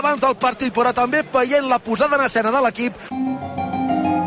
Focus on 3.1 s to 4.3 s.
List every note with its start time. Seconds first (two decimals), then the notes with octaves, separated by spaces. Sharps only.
3.11 C4 G5
3.26 C#3 G5
3.41 C#3 F5
3.58 F3 G5
3.73 C4 G5
3.88 D#4 F5
4.04 F3 G#5